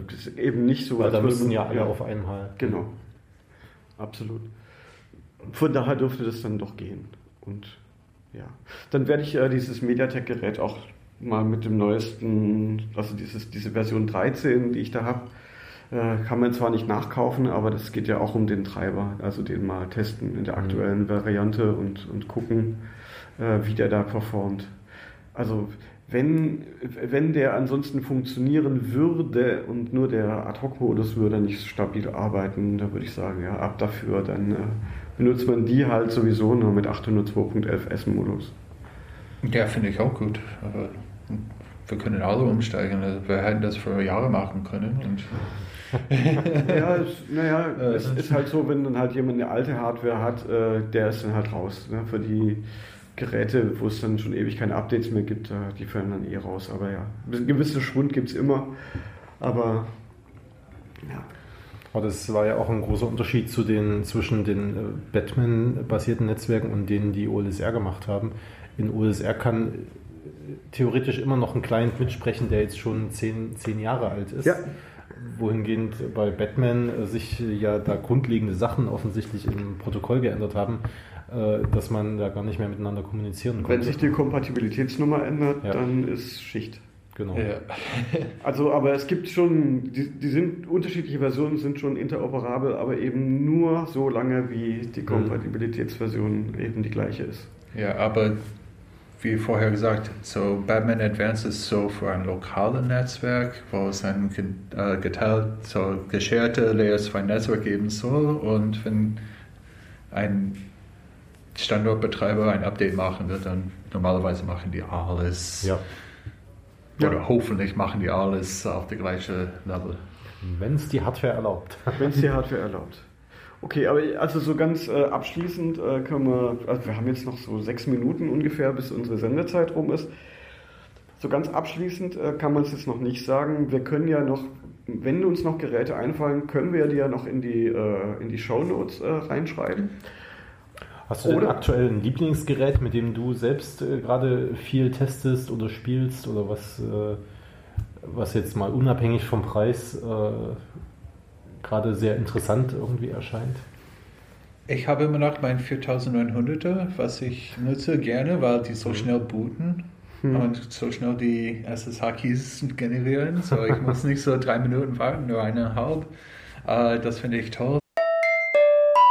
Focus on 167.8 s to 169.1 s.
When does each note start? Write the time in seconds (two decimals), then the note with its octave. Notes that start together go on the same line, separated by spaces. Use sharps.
167.97 E5
168.23 C7
168.55 D5
168.96 B5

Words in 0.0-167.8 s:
Das ist eben nicht so. Weil da müssen ja alle ja, auf einmal. Genau. Absolut. Von daher dürfte das dann doch gehen. Und ja. Dann werde ich äh, dieses Mediatek-Gerät auch mal mit dem neuesten, also dieses, diese Version 13, die ich da habe, äh, kann man zwar nicht nachkaufen, aber das geht ja auch um den Treiber, also den mal testen in der mhm. aktuellen Variante und, und gucken, äh, wie der da performt. Also wenn, wenn der ansonsten funktionieren würde und nur der Ad-Hoc-Modus würde nicht stabil arbeiten, da würde ich sagen, ja, ab dafür, dann äh, benutzt man die halt sowieso nur mit 802.11 S-Modus. Ja, finde ich auch gut. Aber wir können alle umsteigen. Also wir hätten das vor Jahren machen können. Und ja, es, naja, äh, es ist halt so, wenn dann halt jemand eine alte Hardware hat, äh, der ist dann halt raus. Ne? Für die Geräte, wo es dann schon ewig keine Updates mehr gibt, äh, die fallen dann eh raus. Aber ja, ein gewisser Schwund gibt es immer. Aber ja. Aber das war ja auch ein großer Unterschied zu den, zwischen den äh, Batman-basierten Netzwerken und denen, die OLSR gemacht haben. In OLSR kann theoretisch immer noch ein Client mitsprechen, der jetzt schon zehn, zehn Jahre alt ist. Ja wohingehend bei Batman sich ja da grundlegende Sachen offensichtlich im Protokoll geändert haben, äh, dass man da gar nicht mehr miteinander kommunizieren konnte. Wenn sich die Kompatibilitätsnummer ändert, ja. dann ist Schicht. Genau. Ja. also, aber es gibt schon, die, die, sind, unterschiedliche Versionen sind schon interoperabel, aber eben nur so lange, wie die mhm. Kompatibilitätsversion eben die gleiche ist. Ja, aber wie vorher gesagt, so Batman Advanced ist so für ein lokales Netzwerk, wo es ein äh, geteilt, so gescherte Layer 2 Netzwerk geben soll und wenn ein Standortbetreiber ein Update machen wird, dann normalerweise machen die alles. Ja. Oder ja. hoffentlich machen die alles auf der gleichen Level. Wenn es die Hardware erlaubt. Wenn es die Hardware erlaubt. Okay, aber also so ganz äh, abschließend äh, können wir, also wir haben jetzt noch so sechs Minuten ungefähr, bis unsere Sendezeit rum ist. So ganz abschließend äh, kann man es jetzt noch nicht sagen. Wir können ja noch, wenn uns noch Geräte einfallen, können wir die ja noch in die, äh, in die Show Notes äh, reinschreiben. Hast du oder, aktuell ein Lieblingsgerät, mit dem du selbst äh, gerade viel testest oder spielst oder was, was jetzt mal unabhängig vom Preis gerade sehr interessant irgendwie erscheint? Ich habe immer noch mein 4900er, was ich nutze gerne, weil die so mhm. schnell booten hm. und so schnell die SSH-Keys generieren. So ich muss nicht so drei Minuten warten, nur eineinhalb. Äh, das finde ich toll.